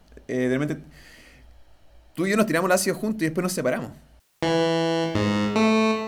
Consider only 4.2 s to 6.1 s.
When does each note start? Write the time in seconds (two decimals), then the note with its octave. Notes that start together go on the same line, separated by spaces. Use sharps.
4.43 E3
5.15 G#2
5.56 A3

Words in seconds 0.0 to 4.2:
eh, de repente, tú y yo nos tiramos el ácido juntos y después nos separamos.